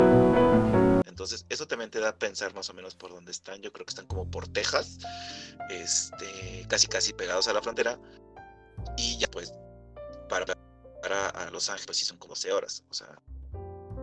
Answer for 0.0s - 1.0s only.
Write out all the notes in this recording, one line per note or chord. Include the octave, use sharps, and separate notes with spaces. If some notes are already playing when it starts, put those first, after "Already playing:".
Already playing: B2 F#3 B3 E4 B4
B2
F#3 B3 E4 B4
A2
F#3 C#4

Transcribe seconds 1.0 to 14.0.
Entonces, eso también te da a pensar más o menos por dónde están. Yo creo que están como por Texas, este, casi casi pegados a la frontera. Y ya pues, para, para a Los Ángeles, pues sí son como 12 horas, o sea,